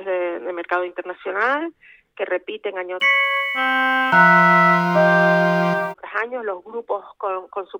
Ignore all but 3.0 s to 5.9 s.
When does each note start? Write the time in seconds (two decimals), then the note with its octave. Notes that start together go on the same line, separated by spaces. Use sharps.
3.01 C#5 B6 C#7 F#7
3.56 C4
4.12 F3 E5 A#5 F#6
4.95 G4 D#5